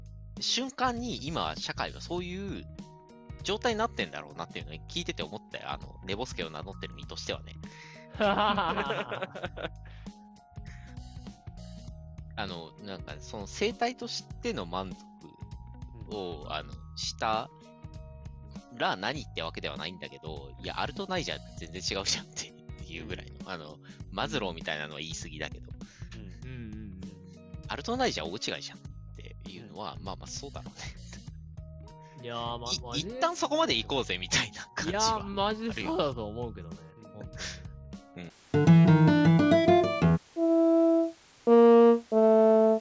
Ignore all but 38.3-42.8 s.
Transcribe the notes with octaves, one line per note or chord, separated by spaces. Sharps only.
D3
E3
D#3
D4
E3
D4
E4
F4
D5
E2
E4
A#3
A3